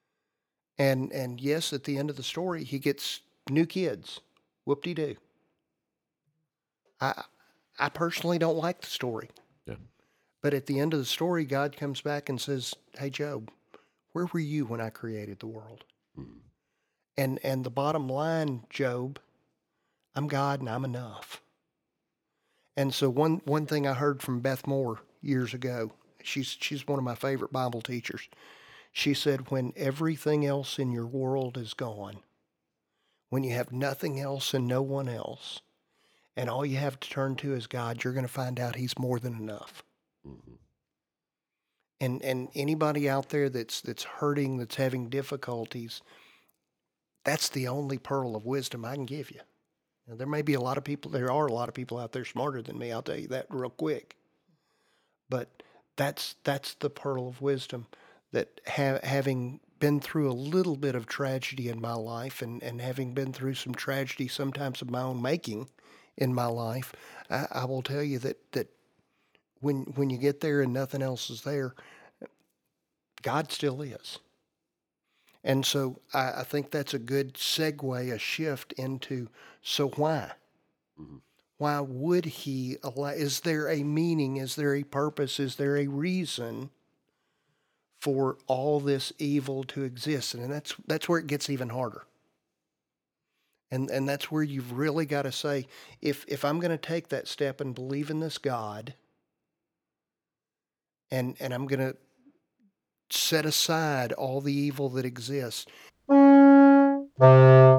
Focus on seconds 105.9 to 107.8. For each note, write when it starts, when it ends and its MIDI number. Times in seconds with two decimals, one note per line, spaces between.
106.11 107.00 61
107.21 107.75 48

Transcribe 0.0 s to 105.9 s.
And and yes, at the end of the story, he gets new kids. Whoop de doo. I I personally don't like the story. Yeah. But at the end of the story, God comes back and says, Hey Job, where were you when I created the world? Hmm. And and the bottom line, Job, I'm God and I'm enough. And so one one thing I heard from Beth Moore years ago, she's she's one of my favorite Bible teachers. She said, when everything else in your world is gone, when you have nothing else and no one else, and all you have to turn to is God, you're going to find out He's more than enough. Mm-hmm. And and anybody out there that's that's hurting, that's having difficulties, that's the only pearl of wisdom I can give you. Now, there may be a lot of people, there are a lot of people out there smarter than me, I'll tell you that real quick. But that's, that's the pearl of wisdom that ha- having been through a little bit of tragedy in my life and, and having been through some tragedy sometimes of my own making in my life, I, I will tell you that, that when, when you get there and nothing else is there, God still is. And so I, I think that's a good segue, a shift into so why? Mm-hmm. Why would he allow? Is there a meaning? Is there a purpose? Is there a reason for all this evil to exist? And that's that's where it gets even harder. And and that's where you've really got to say, if if I'm going to take that step and believe in this God, and and I'm going to set aside all the evil that exists